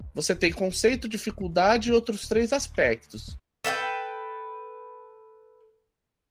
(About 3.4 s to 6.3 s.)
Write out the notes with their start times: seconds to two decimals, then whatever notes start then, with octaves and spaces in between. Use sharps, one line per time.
3.64 A4 B4 F5 G5